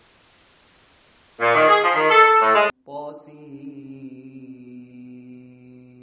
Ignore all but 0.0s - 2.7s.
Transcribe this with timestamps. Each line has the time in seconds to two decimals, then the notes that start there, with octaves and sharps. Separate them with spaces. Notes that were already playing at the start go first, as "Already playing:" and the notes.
1.40 A#2
1.54 D#3
1.67 G#4
1.83 F3
1.95 D#3
2.09 A4
2.24 A4
2.40 A2
2.54 G#3